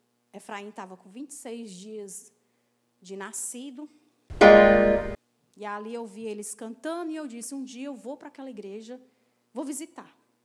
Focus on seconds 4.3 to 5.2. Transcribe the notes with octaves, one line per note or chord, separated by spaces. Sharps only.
G3 G#3 A#3 F4